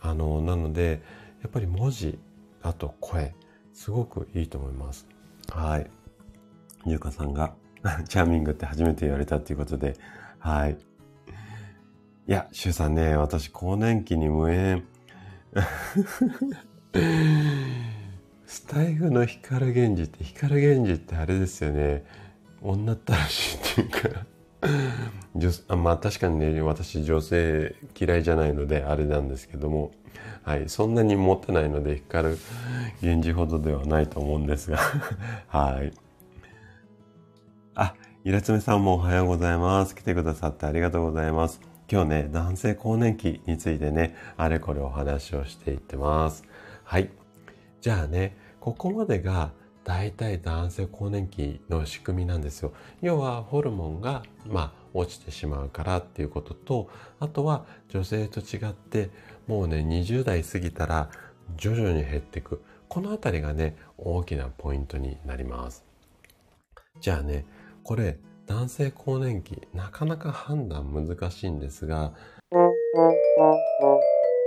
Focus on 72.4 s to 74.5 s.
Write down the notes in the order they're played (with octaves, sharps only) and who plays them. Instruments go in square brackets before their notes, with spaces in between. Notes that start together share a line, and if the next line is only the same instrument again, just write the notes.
[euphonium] F3 [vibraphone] A#4
[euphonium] E3 [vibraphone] C5
[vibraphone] D5
D5
[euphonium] D#3 [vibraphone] E5
[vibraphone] D#5
D#5
[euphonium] C#3 [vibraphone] D5
[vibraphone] C5
B4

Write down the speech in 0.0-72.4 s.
あの、なので、やっぱり文字、あと声、すごくいいと思います。はい。ゆうかさんが、チャーミングって初めて言われたっていうことで、はい。いや、シュウさんね、私、更年期に無縁。スタイフの光源氏って、光源氏ってあれですよね。女ったらしいっていうかまあ確かにね、私女性嫌いじゃないのであれなんですけども、はい、そんなに持ってないので光る源氏ほどではないと思うんですが、はい。あ、イラツメさんもおはようございます。来てくださってありがとうございます。今日ね、男性更年期についてね、あれこれお話をしていってます。はい。じゃあね、ここまでが大体男性更年期の仕組みなんですよ。要はホルモンが、まあ、落ちてしまうからっていうことと、あとは女性と違って、もうね、20代過ぎたら 徐々に減っていく。このあたりがね、大きなポイントになります。じゃあね、これ、男性更年期、なかなか判断難しいんですが、